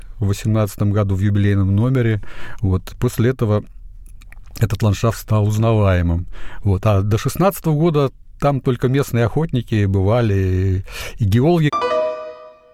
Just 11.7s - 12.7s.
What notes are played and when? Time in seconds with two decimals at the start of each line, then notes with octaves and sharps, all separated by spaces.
11.73 D6
11.81 B4
11.90 D#5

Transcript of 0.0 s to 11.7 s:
в 2018 году в юбилейном номере. Вот после этого этот ландшафт стал узнаваемым. Вот. А до 2016 года там только местные охотники бывали, и геологи